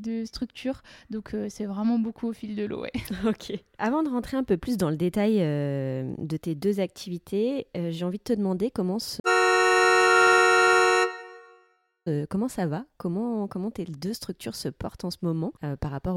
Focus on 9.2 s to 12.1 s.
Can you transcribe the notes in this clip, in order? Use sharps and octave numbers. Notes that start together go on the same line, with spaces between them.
F#4 A#4 E6 F6